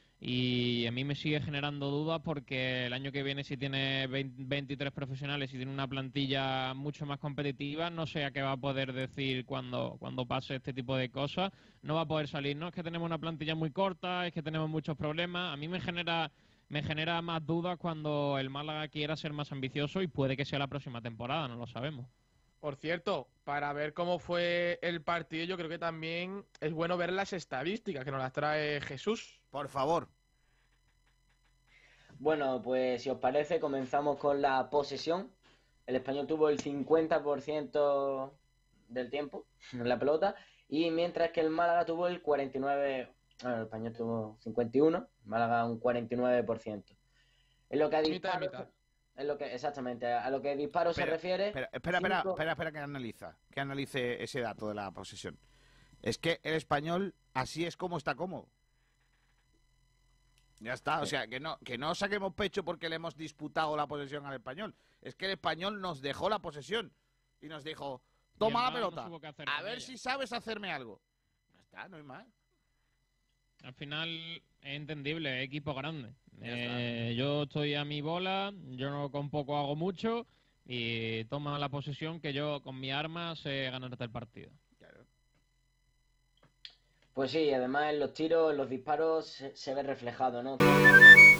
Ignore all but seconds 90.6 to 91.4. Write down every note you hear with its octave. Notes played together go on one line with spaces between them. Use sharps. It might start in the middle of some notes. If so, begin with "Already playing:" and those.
Already playing: D3 G3 D4 F#4 B4
A6
G6
A6
C#7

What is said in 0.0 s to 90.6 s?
Y a mí me sigue generando dudas porque el año que viene, si tiene 20 23 profesionales y tiene una plantilla mucho más competitiva, no sé a qué va a poder decir cuando, cuando pase este tipo de cosas. No va a poder salir, no es que tenemos una plantilla muy corta, es que tenemos muchos problemas. A mí me genera, me genera más dudas cuando el Málaga quiera ser más ambicioso y puede que sea la próxima temporada, no lo sabemos. Por cierto, para ver cómo fue el partido, yo creo que también es bueno ver las estadísticas que nos las trae Jesús. Por favor. Bueno, pues si os parece, comenzamos con la posesión. El español tuvo el 50% del tiempo en la pelota, y mientras que el Málaga tuvo el 49%. bueno, el español tuvo 51, Málaga un 49%. En lo que a Mitad disparos, mitad. en lo que, exactamente, a lo que disparos se refiere. Espera, espera, espera, cinco- espera, espera que analiza, que analice ese dato de la posesión. Es que el español así es como está cómodo. Ya está, o sea, que no, que no saquemos pecho porque le hemos disputado la posesión al español. Es que el español nos dejó la posesión y nos dijo, toma la no pelota, a ver ella. si sabes hacerme algo. Ya está, no hay más. Al final es entendible, es equipo grande. Eh, yo estoy a mi bola, yo no con poco hago mucho y toma la posesión que yo con mi arma sé ganarte el partido. Pues sí, además en los tiros, en los disparos se, se ve reflejado, ¿no?